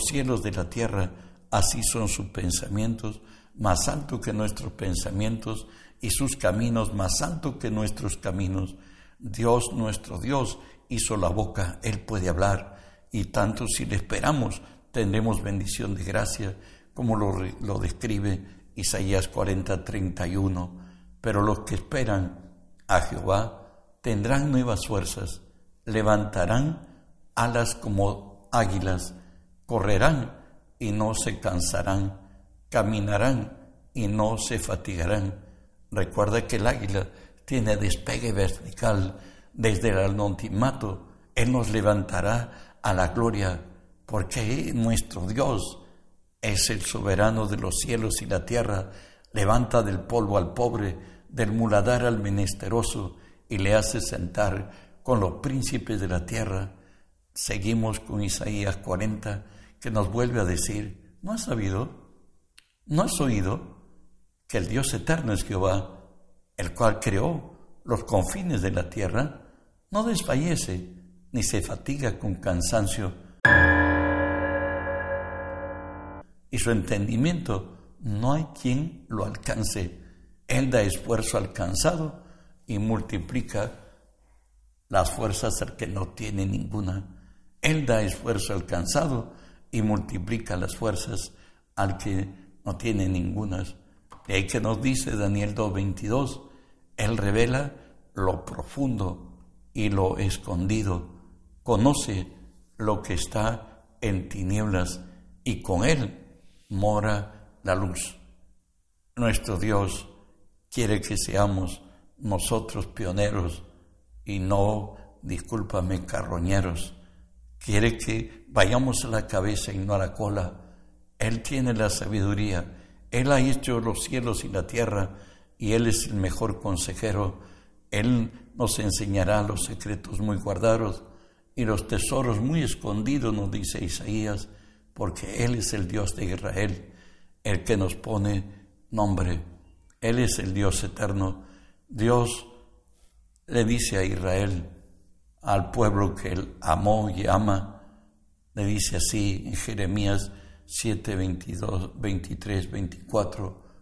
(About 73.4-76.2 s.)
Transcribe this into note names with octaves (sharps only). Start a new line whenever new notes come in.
F#1 E2 D4 C#5 B5 G#6 A6